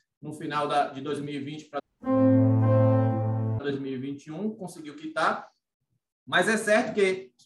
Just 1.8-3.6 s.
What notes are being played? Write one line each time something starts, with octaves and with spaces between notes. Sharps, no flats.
A2 C4
C4
A2